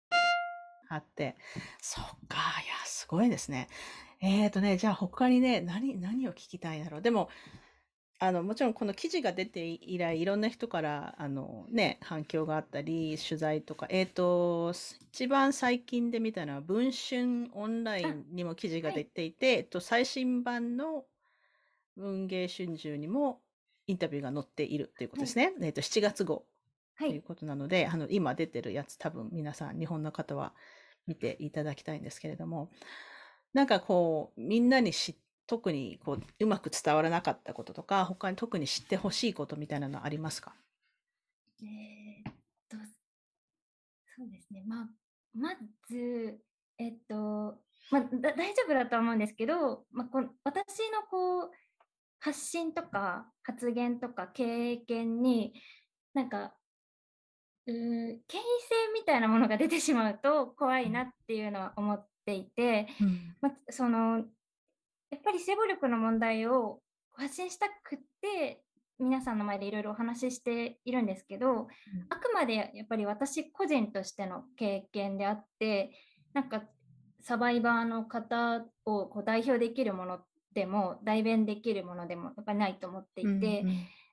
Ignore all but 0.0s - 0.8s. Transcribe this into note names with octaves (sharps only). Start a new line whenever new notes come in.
F5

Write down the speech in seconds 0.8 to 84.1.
あって。そっか、いや、すごいですね。えーとね、じゃあ他にね、何、何を聞きたいんだろう。でも、あの、もちろんこの記事が出て以来、いろんな人から、あの、ね、反響があったり、取材とか、えーと、一番最近で見たのは、文春オンラインにも記事が出ていて、えっと、最新版の文芸春秋にもインタビューが載っているということですね。えっと、7月号 はい。ということなので、あの、今出てるやつ多分皆さん、日本の方は見ていただきたいんですけれども、なんかこう、みんなにし、特にこう、うまく伝わらなかったこととか、他に特に知ってほしいことみたいなのありますか？えーっと、そうですね。まあ、まず、えっと、まあ、大丈夫だと思うんですけど、まあ、この私のこう、発信とか発言とか経験に、なんか、うー権威性みたいなものが出てしまうと怖いなっていうのは思っていて、まあ、その、やっぱり性暴力の問題を発信したくって、皆さんの前でいろいろお話ししているんですけど、あくまでやっぱり私個人としての経験であって、なんかサバイバーの方をこう代表できるものでも、代弁できるものでもやっぱりないと思っていて、うんうん。